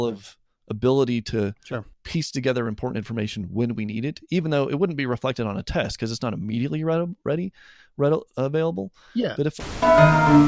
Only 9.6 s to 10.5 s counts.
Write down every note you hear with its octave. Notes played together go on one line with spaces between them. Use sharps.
B3 E5
D#3 D#5
A#3
D3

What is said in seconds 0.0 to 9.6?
of ability to sure. piece together important information when we need it, even though it wouldn't be reflected on a test because it's not immediately ready, ready, ready available. Yeah. But if